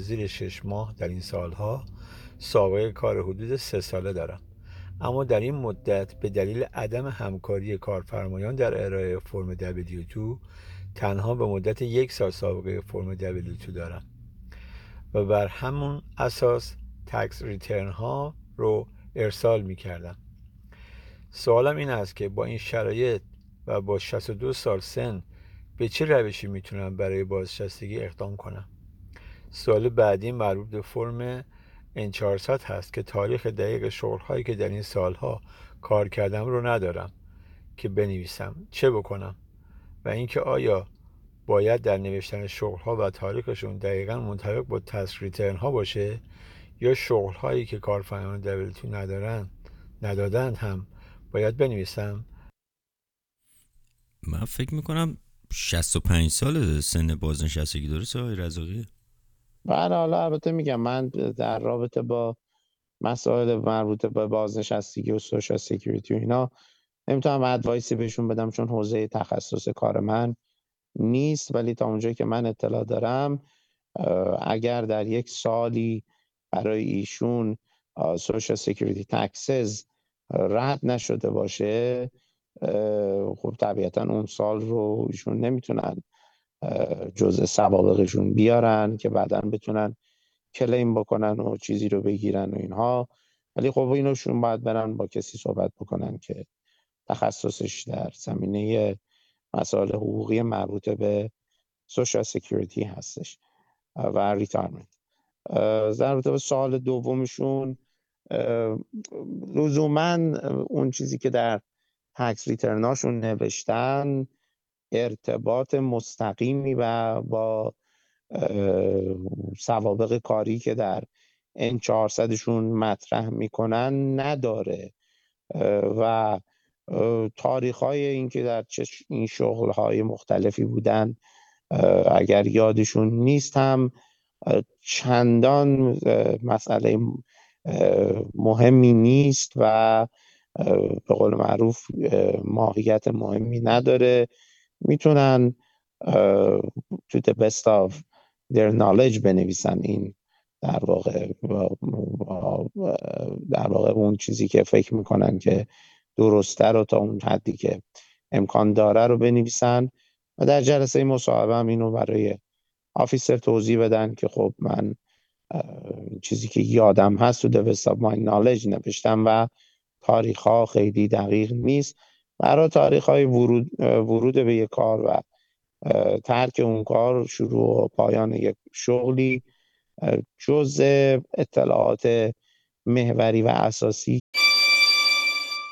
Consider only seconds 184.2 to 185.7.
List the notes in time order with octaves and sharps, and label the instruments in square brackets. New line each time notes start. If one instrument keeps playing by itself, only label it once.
[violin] D6 D7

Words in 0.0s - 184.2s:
زیر شش ماه در این سالها سابقه کار حدود سه ساله دارم. اما در این مدت به دلیل عدم همکاری کارفرمایان در ارائه فرم W2 تنها به مدت یک سال سابقه فرم W2 دارم. و بر همون اساس تکس ریترن ها رو ارسال می کردم سوالم این است که با این شرایط و با 62 سال سن به چه روشی می‌تونم برای بازنشستگی اقدام کنم؟ سوال بعدی مربوط به فرم N400 هست که تاریخ دقیق شغل هایی که در این سالها کار کردم رو ندارم که بنویسم. چه بکنم؟ و اینکه آیا باید در نوشتن شغل ها و تاریخشون دقیقا منطبق با تسک ریترن ها باشه یا شغل هایی که کارفرمایان W2 ندارن ندادن هم باید بنویسم؟ من فکر می‌کنم 65 سال سن بازنشستگی داره آقای رزاقی بله حالا البته میگم من در رابطه با مسائل مربوط به بازنشستگی و social security و اینا نمی‌تونم advice ی بهشون بدم چون حوزه تخصص کار من نیست ولی تا اونجایی که من اطلاع دارم اگر در یک سالی برای ایشون سوشال سکیوریتی تکسز رد نشده باشه خب طبیعتا اون سال رو ایشون نمی‌تونن جزء سوابقشون بیارن که بعدا بتونن کلیم بکنن و چیزی رو بگیرن و اینها. ولی خب اینوشون باید برن با کسی صحبت بکنن که تخصصش در زمینه مسائل حقوقی مربوط به social security هستش و retirement در به سال دومشون لزوما اون چیزی که در tax return اشون نوشتن ارتباط مستقیمی و با سوابق کاری که در N-400 شون مطرح می‌کنن نداره. و تاریخ های این که در این شغل های مختلفی بودن اگر یادشون نیست هم چندان مسئله مهمی نیست و به قول معروف ماهیت مهمی نداره. می‌تونن تو the best of their knowledge بنویسن این در واقع در واقع اون چیزی که فکر می‌کنن که درسته رو تا اون حدی که امکان داره رو بنویسن و در جلسه مصاحبه هم اینو برای آفیسر توضیح بدن که خب من چیزی که یادم هست تو دوست of my knowledge نوشتم و تاریخ ها خیلی دقیق نیست. برای تاریخ های ورود, ورود به یک کار و ترک اون کار شروع و پایان یک شغلی جز اطلاعات محوری و اساسی